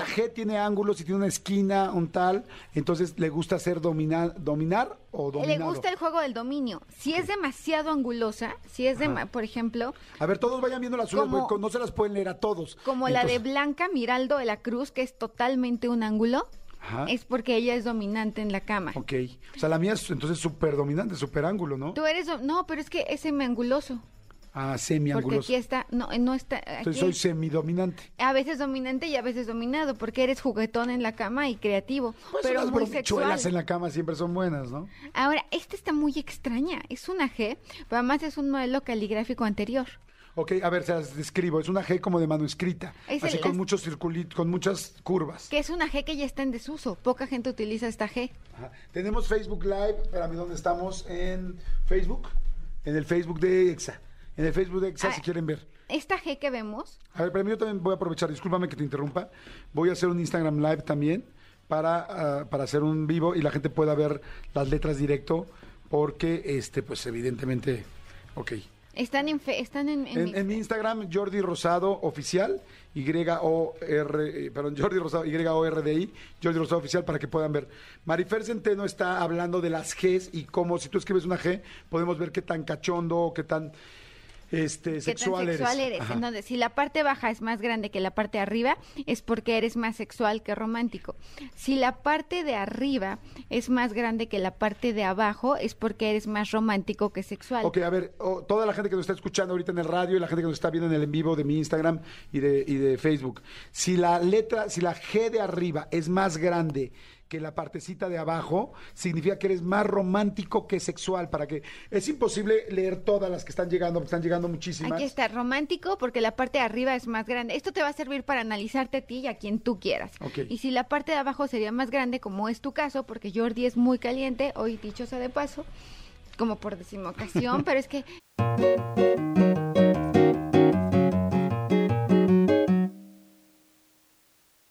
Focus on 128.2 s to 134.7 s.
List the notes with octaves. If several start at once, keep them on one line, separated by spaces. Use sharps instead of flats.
A#2
A#3 F#4 A#4 C#5
A#2
A#3 F#4 A#4 C#5
D#3
F#3 D#4 A#4 C#5
D#3
F#3 D#4 A#4 C#5
D#2
D#3 A#3 C#4 F#4
D#2
D#3 A#3 C#4 F#4
F#2
C#3 F#3 C#4
F#2
C#3 F#3 C#4
A#2
F#3 D#4 G#4
A#2
F#3 D#4 G#4
F#3
D#4 G#4 C#5
F#3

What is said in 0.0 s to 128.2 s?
la G tiene ángulos y tiene una esquina, un tal, entonces le gusta hacer domina- dominar o dominado. Le gusta el juego del dominio. Si es demasiado angulosa, si es de, por ejemplo, A ver, todos vayan viendo las suyas, no se las pueden leer a todos. como la de Blanca Miraldo de la Cruz, que es totalmente un ángulo, Ajá. es porque ella es dominante en la cama. Ok. O sea, la mía es entonces súper dominante, súper ángulo, ¿no? Tú eres, do- no, pero es que es semianguloso, Ah, porque semianguloso. aquí está, no, no está, Entonces aquí soy es semidominante. a veces dominante y a veces dominado, porque eres juguetón en la cama y creativo, Pues pero las muy bromichuelas en la cama siempre son buenas, ¿no? Ahora, esta está muy extraña, es una G, pero además es un modelo caligráfico anterior. Ok, a ver, se las describo. Es una G como de mano escrita. Es así el- con es- muchos circulitos, con muchas curvas. Que es una G que ya está en desuso. Poca gente utiliza esta G. Ajá. Tenemos Facebook Live. Espérame, ¿dónde estamos? En Facebook. En el Facebook de EXA. En el Facebook de EXA, Ah. si quieren ver. Esta G que vemos, A ver, pero yo también voy a aprovechar, discúlpame que te interrumpa. Voy a hacer un Instagram Live también para, ah, para hacer un vivo y la gente pueda ver las letras directo porque, este, pues evidentemente, ok. Están en, fe- están en, en En, mi- en mi Instagram, Jordi Rosado Oficial, Y-O-R, eh, perdón, Jordi Rosado, Y-O-R-D-I, Jordi Rosado Oficial, para que puedan ver. Marifer Centeno está hablando de las Gs y cómo, si tú escribes una G, podemos ver qué tan cachondo qué tan este, ¿Qué sexual, tan sexual eres. eres? Ajá. En donde si la parte baja es más grande que la parte de arriba, es porque eres más sexual que romántico. Si la parte de arriba es más grande que la parte de abajo, es porque eres más romántico que sexual. Ok, a ver, oh, toda la gente que nos está escuchando ahorita en el radio y la gente que nos está viendo en el en vivo de mi Instagram y de, y de Facebook, si la letra, si la G de arriba es más grande que la partecita de abajo, significa que eres más romántico que sexual, para que es imposible leer todas las que están llegando, porque están llegando muchísimas. Aquí está, romántico porque la parte de arriba es más grande. Esto te va a servir para analizarte a ti y a quien tú quieras. Y si la parte de abajo sería más grande, como es tu caso, porque Jordi es muy caliente, hoy dichosa de paso, como por décima ocasión, pero es que